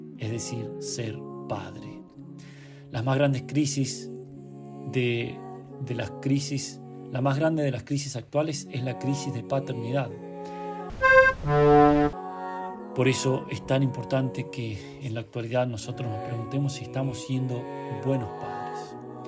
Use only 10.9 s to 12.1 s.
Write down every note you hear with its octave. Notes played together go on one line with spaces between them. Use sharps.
C5
D3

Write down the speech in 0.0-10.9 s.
es decir, ser padre. Las más grandes crisis de, de las crisis, la más grande de las crisis actuales es la crisis de paternidad.